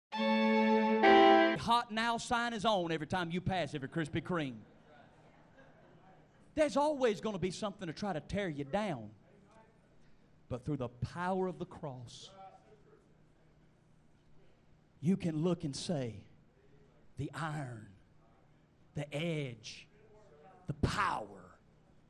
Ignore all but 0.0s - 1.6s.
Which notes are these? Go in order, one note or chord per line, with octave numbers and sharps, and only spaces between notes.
A3 C#5 A5
C4 E4 G4